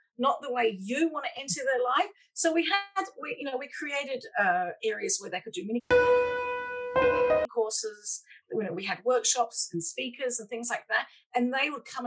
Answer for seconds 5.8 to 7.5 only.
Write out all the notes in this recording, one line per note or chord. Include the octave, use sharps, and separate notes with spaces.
B4
C5
B4
D#5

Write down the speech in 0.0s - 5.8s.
not the way you want to enter their life. So we had, we, you know, we created uh, areas where they could do mini